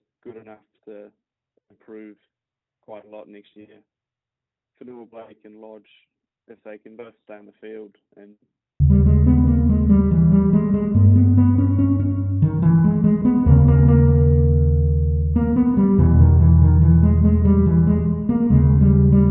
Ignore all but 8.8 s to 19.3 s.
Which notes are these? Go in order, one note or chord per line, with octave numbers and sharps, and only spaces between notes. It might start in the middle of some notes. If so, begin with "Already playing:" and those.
Already playing: D#2 C#3
G3
G#3
B3
A#3
G#3
G3
E3
G3
G#3
G#3
G2 A#3
B3
B3
C#4
C#4
C#4
D#3
E3
G#3
G#3
B3
D#2 C#3 A#3
A#3
A#3
A#3
B3
G3
E2 B2 E3
D#3
E3
D#3
E3
G#3
G#3
G3
E3
G#3
A#3
D#2 C#3 G#3
G3
G3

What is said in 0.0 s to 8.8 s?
good enough to improve quite a lot next year. Fonua Blake and Lodge, if they can both stay on the field and